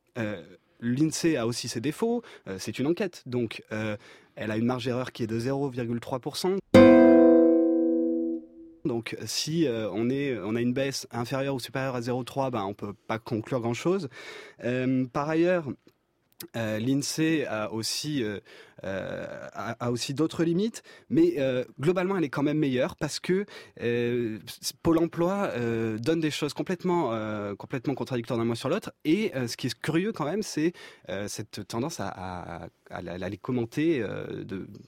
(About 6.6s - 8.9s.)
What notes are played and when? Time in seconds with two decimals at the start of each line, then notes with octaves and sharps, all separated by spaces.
6.74 B3 E4 C5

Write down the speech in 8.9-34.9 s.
Donc si euh, on est on a une baisse inférieure ou supérieure à 0,3, ben on peut pas conclure grand chose. par ailleurs. Euh, L'INSEE a aussi euh, a, a, aussi d'autres limites, mais euh, globalement elle est quand même meilleure parce que Pôle Emploi donne des choses complètement complètement contradictoires d'un mois sur l'autre. Et ce qui est curieux quand même, c'est cette tendance à, à, à, à les commenter de